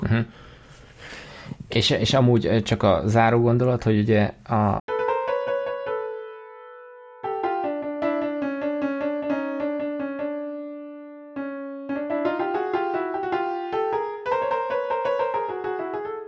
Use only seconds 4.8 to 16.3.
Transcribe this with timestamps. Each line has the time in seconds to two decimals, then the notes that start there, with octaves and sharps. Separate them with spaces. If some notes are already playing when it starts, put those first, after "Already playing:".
4.88 A4 B4
4.99 B4
5.08 A#4 C5
5.27 B4 C#5
5.47 B4 C#5
5.66 B4 C#5
5.86 A4 B4
7.23 G4 A4
7.43 F4 G4
7.64 D4
7.82 D4
8.02 D4 E4
8.22 D4
8.42 C#4
8.62 D4
8.82 C#4
9.01 D4
9.22 D4
9.30 C#4 D#4
9.60 D4
9.80 D4
10.00 C#4
10.19 D4
11.36 C#4
11.89 C#4
11.96 D4
12.10 D4 E4
12.25 D#4 F4
12.39 F4 G4
12.54 F#4 G#4
12.73 F4 G4
12.94 E4 F#4
13.14 G4
13.23 F#4
13.32 F4 G4
13.72 G4 A4
13.93 G#4 A#4
14.26 B4
14.31 A#4 C5
14.42 C#5
14.51 A#4 C5
14.70 B4 C#5
14.90 A#4 C5
15.05 B4 C#5
15.19 A#4 C5
15.34 G#4 A#4
15.49 F#4 G#4
15.64 F#4 G#4
15.79 E4 F#4
15.94 G#4
16.05 A4